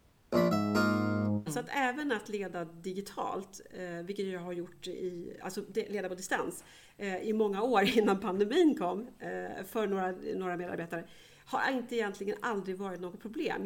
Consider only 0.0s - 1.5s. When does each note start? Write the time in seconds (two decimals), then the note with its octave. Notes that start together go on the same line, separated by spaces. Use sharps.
0.33 A#1 A#2 B5
0.51 G#2 E5
0.75 A#3 D#4 F4